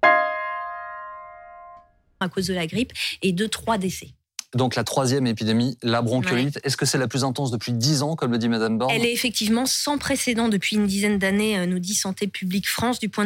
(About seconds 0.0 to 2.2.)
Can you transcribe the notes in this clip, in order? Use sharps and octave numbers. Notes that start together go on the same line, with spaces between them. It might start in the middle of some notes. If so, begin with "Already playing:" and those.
D#5 F5 C6 G#6 C7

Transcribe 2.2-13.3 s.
à cause de la grippe et de trois décès. Donc la troisième épidémie, la bronchiolite, est-ce que c'est la plus intense depuis dix ans, comme le dit Madame Borne? Elle est effectivement sans précédent depuis une dizaine d'années, euh, nous dit Santé publique France, du point